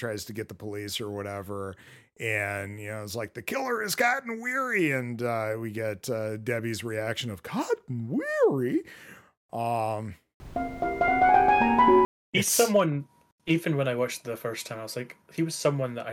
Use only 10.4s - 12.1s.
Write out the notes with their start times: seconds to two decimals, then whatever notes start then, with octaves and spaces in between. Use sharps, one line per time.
10.56 C4 F5
10.82 E4 G4 F5
11.01 F5
11.08 C4 F#5
11.22 F#5
11.29 G#5
11.34 E4 G4 G5
11.48 G#5
11.61 A#3 A#5
11.79 B5
11.88 C#4 F#4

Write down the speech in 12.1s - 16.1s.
he's someone even when i watched the first time i was like he was someone that i